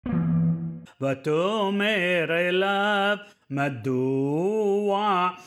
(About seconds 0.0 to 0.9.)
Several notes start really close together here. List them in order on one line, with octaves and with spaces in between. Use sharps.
B3 A#3 E3